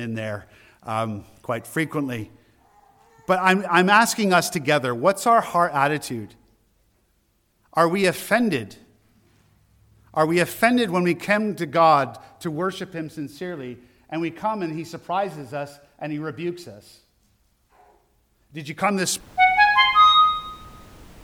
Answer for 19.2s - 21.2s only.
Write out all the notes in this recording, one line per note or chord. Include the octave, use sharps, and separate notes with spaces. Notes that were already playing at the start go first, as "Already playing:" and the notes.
F#5
G#5
C6
D#6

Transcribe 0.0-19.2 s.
in there um, quite frequently. But I'm, I'm asking us together what's our heart attitude? Are we offended? Are we offended when we come to God to worship Him sincerely and we come and He surprises us and He rebukes us? Did you come this